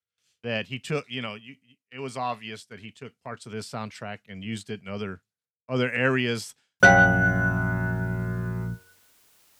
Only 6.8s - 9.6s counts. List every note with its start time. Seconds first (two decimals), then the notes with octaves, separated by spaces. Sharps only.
6.83 A#1 F#2 C#5 F5 G5 F#6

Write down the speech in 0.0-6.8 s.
that he took. You know, you, it was obvious that he took parts of this soundtrack and used it in other other areas